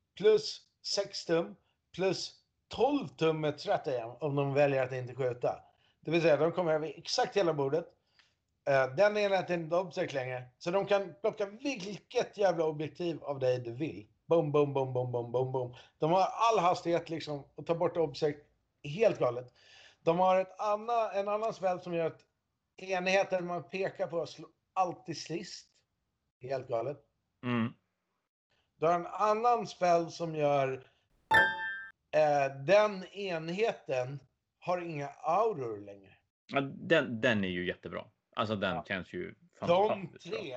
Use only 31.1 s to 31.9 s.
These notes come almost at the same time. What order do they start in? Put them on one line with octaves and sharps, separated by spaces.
A5 A6 G6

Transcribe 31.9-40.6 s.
eh, den enheten har inga auror längre. Ja, den, den är ju jättebra. Alltså den ja. känns ju fantastiskt De tre.